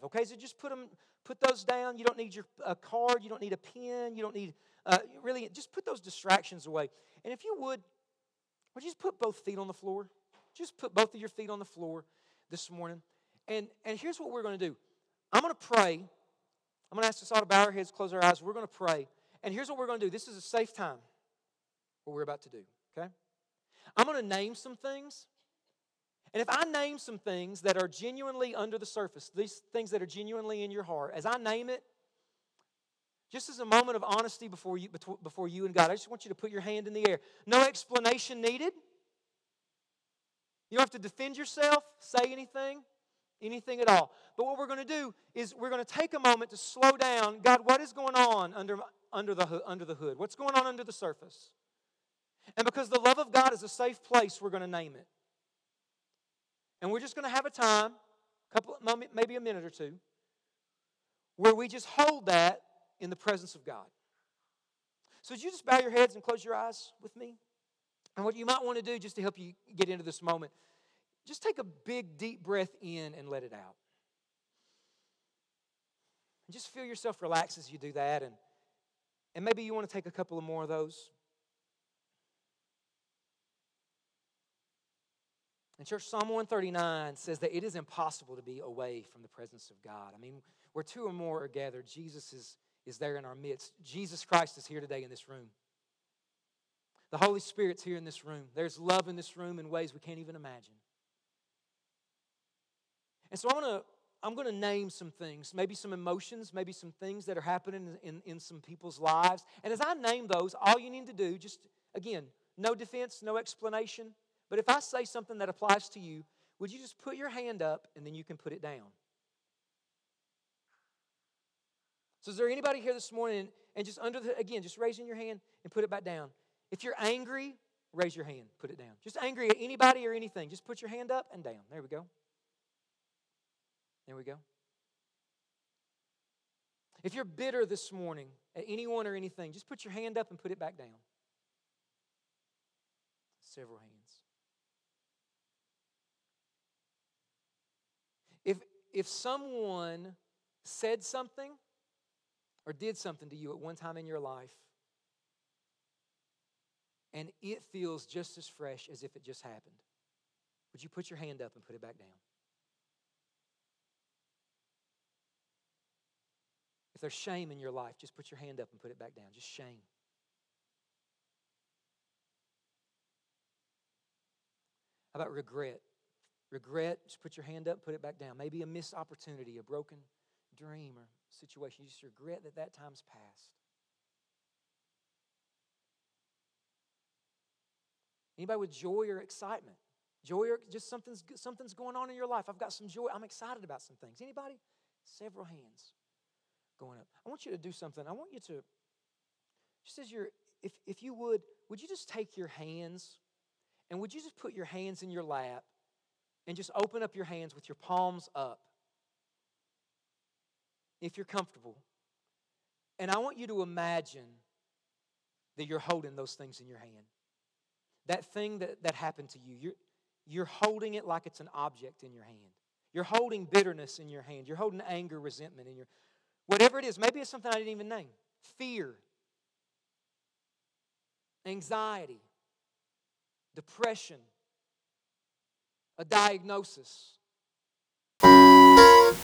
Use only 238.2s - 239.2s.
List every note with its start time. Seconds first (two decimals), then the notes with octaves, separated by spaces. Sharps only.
238.23 F#2 B5
238.77 F4 A#4 C#5